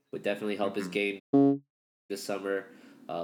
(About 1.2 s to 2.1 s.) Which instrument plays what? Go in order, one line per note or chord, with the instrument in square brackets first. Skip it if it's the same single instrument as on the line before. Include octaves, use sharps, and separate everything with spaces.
[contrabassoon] C#3